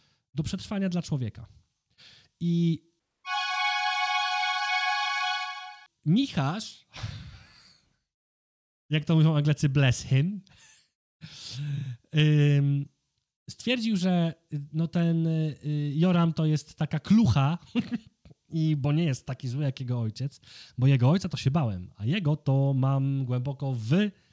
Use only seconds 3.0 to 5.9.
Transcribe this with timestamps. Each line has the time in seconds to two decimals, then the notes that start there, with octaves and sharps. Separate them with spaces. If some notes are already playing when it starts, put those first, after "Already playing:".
3.23 F#5 G#5 C#6